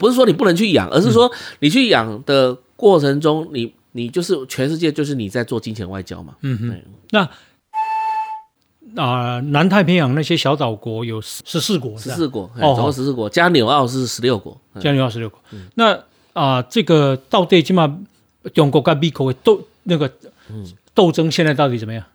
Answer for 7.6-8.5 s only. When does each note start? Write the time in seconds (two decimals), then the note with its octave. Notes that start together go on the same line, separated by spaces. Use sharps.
7.75 A5